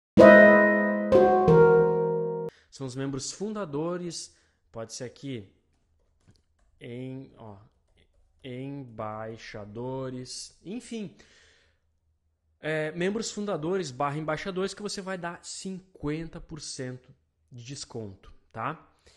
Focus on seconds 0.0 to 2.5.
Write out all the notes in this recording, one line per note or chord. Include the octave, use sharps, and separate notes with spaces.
G#3 E4 B4 C5 D#5 E5
F#4 C5
E3 A#4